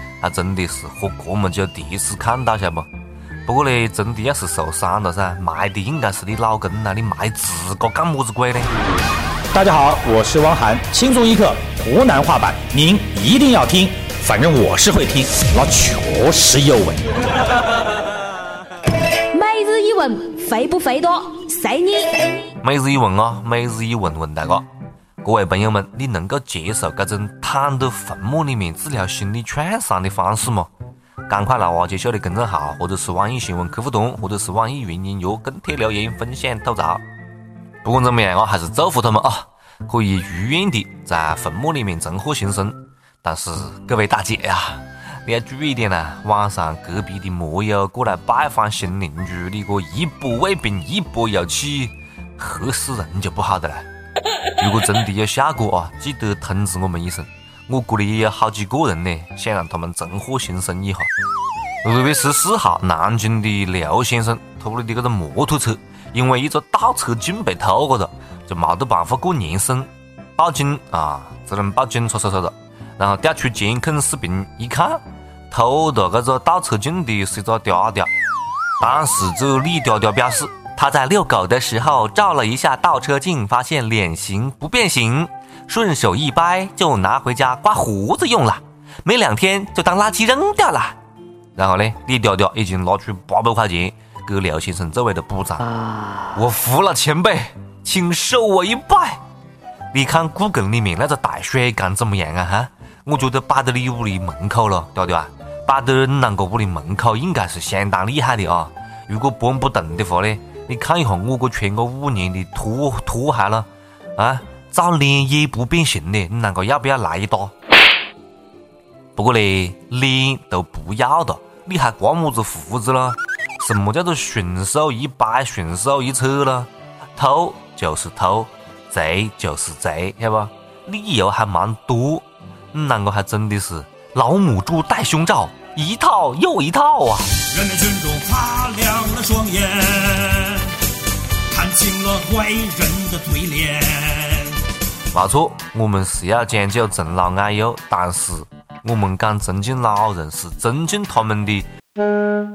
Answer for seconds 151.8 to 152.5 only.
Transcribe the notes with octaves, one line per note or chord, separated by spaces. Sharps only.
G#3